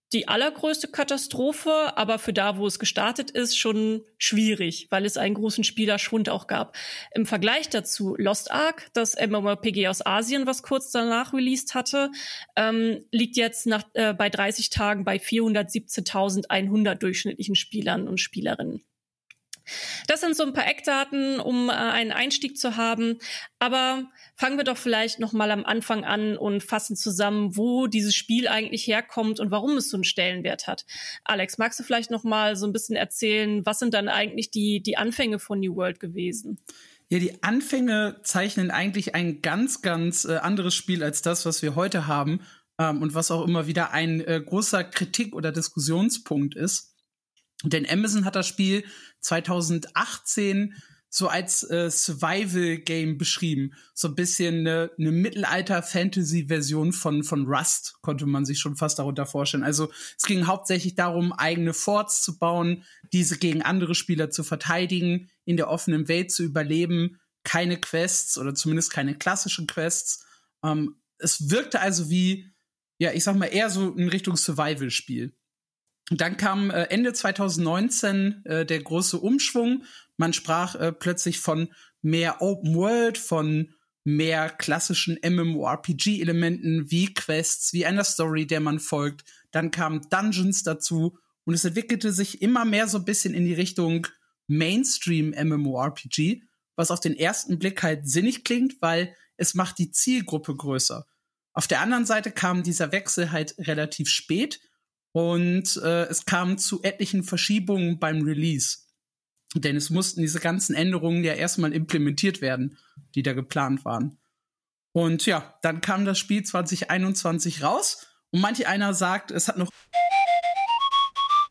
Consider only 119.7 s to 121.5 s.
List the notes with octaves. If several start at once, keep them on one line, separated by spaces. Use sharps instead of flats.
F5
G5
F5
F5
G5
A#5
C#6
C#6
C#6
D6